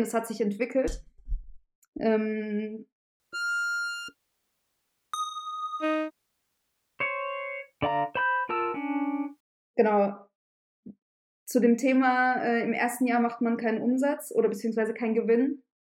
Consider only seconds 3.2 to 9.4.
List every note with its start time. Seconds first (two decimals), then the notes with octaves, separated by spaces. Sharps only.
3.34 F6
5.13 D#6
5.82 D#4
7.00 C5 C#5
7.82 D3 D5 F5 A#5
8.15 C5 B5 G6
8.49 F4 A#4 A5 E6
8.74 C#4 D4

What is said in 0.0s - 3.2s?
Das hat sich entwickelt. Ähm,